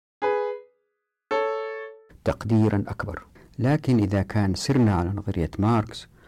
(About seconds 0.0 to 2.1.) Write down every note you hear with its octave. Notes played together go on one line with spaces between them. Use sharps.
G#4 B4
A4 C#5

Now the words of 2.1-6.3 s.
تقديرا أكبر. لكن إذا كان سرنا على نظرية ماركس